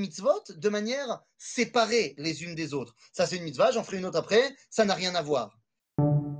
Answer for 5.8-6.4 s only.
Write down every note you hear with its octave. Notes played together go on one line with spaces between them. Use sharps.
D3